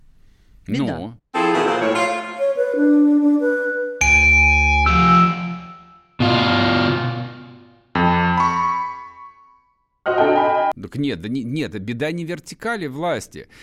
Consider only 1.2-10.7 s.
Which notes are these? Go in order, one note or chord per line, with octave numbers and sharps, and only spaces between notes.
F3 C4 E4 G#4 A4
B2 D#3 E3 A3 F4 G#4
A#2 A4 C5
A2 C#5
F4
C#5
B4
D4
D4
B4
D2 G#5 D7
F3 G4 E6
B2 F4
F2
B5 C#6
F#4 C5 D#5 F#5 F6
D4 F#4 A4 D#5 F#5 G5
D#5 G5 G#5 B5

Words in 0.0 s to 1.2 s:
Беда.